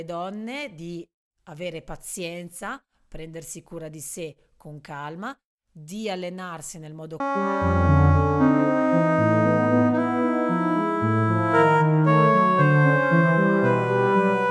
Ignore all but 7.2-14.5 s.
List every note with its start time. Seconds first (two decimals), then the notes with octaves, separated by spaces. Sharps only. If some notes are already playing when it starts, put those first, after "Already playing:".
Already playing: C#4
7.35 G3
7.61 F2
7.87 D3
8.13 D3
8.39 C4 D#4
8.66 C4
8.92 E3
9.18 A2
9.44 B3
9.71 B3
9.92 D#4
9.97 B3 E4
10.23 D#4
10.49 F3
10.75 G#3
11.01 A2
11.28 F3
11.53 D#3 A#4
11.80 D#3
12.05 A3 C#5
12.33 F#3
12.58 D3 C5
12.84 C#4
13.11 E3
13.37 G3
13.62 B2 B4
13.89 G3
14.15 F#3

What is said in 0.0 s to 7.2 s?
donne di avere pazienza, prendersi cura di sé con calma, di allenarsi nel modo